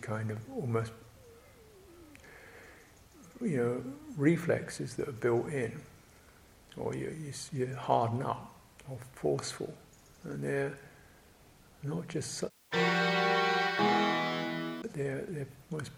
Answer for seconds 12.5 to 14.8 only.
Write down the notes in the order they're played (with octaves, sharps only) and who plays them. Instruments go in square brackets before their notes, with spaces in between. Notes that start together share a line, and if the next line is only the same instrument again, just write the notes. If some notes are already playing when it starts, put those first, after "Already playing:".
[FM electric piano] F3 A#4 [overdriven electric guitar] G3 [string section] F#4
[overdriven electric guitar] E3 [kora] G#3 B3 [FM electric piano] E4